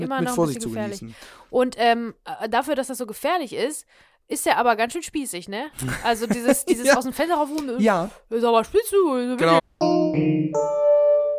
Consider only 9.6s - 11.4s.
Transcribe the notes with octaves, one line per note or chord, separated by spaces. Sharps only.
F3 D#4 F4
D3 D#3 F3
A4 D5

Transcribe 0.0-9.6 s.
Mit, Immer mit Vorsicht bisschen zu gefährlich. genießen. Und ähm, äh, dafür, dass das so gefährlich ist, ist er aber ganz schön spießig, ne? Also dieses, dieses Ja. aus dem Fenster raufrufen, Ja, ist aber spitz du, wenn Genau.